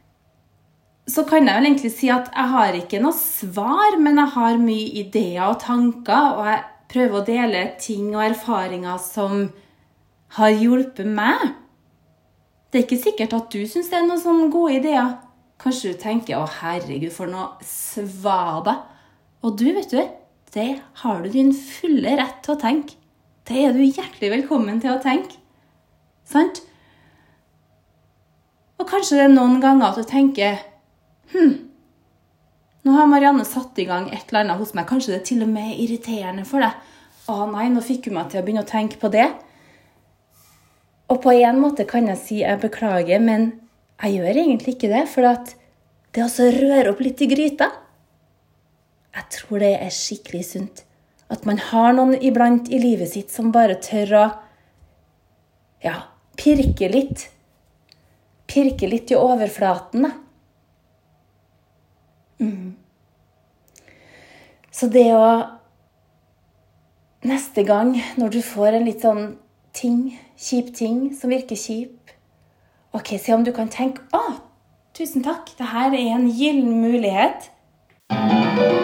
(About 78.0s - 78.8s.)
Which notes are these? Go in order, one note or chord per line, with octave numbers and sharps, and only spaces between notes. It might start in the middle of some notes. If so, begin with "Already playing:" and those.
A2 C3 G#3 A3
F#2 G#3 E4 F4 F#5
E3 G#3 A#5
B4 D5
F4 F#4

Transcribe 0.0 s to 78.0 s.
Så kan jeg vel egentlig si at jeg har ikke noe svar, men jeg har mye ideer og tanker, og jeg prøver å dele ting og erfaringer som har hjulpet meg. Det er ikke sikkert at du syns det er noen sånne gode ideer. Kanskje du tenker 'Å, herregud, for noe svada'. Og du, vet du, det har du din fulle rett til å tenke. Det er du hjertelig velkommen til å tenke. Sant? Og kanskje det er noen ganger at du tenker Hm, nå har Marianne satt i gang et eller annet hos meg. Kanskje det er til og med irriterende for deg. Å nei, nå fikk hun meg til å begynne å tenke på det. Og på en måte kan jeg si jeg beklager, men jeg gjør egentlig ikke det, for det å røre opp litt i gryta Jeg tror det er skikkelig sunt. At man har noen iblant i livet sitt som bare tør å ja, pirke litt. Pirke litt i overflaten, da. Mm. Så det å Neste gang når du får en litt sånn ting, kjip ting som virker kjip Ok, se om du kan tenke ah, tusen takk. Dette er en gyllen mulighet